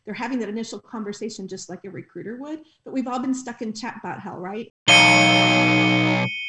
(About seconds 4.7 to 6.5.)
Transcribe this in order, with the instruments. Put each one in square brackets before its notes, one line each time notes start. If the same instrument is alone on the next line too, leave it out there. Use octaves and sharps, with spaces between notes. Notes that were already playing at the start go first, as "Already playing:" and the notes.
[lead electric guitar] B1 [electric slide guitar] D#4 C#5 F5 [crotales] C#7 D#7 G7